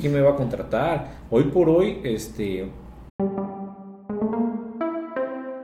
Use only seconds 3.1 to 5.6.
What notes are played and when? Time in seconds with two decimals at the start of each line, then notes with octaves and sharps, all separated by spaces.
3.20 G3
3.38 G3
4.09 G#3
4.21 A3
4.33 A#3
4.81 E4
5.16 C4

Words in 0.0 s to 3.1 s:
¿Quién me va a contratar? Hoy por hoy, este,